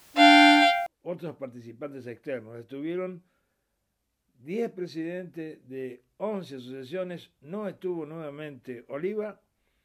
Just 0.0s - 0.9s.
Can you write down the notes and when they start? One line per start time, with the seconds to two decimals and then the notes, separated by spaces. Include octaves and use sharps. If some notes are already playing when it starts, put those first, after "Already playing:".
0.17 D4 F5 G5